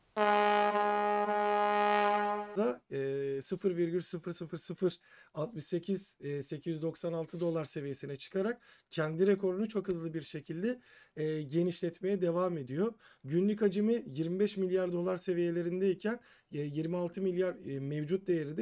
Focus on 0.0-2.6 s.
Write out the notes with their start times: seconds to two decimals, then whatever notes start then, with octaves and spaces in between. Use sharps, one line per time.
0.18 G#3
0.73 G#3
1.27 G#3